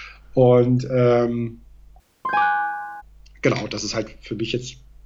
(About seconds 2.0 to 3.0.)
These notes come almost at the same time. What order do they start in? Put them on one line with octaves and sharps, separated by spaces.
C6 G6 G#5 D6 F#6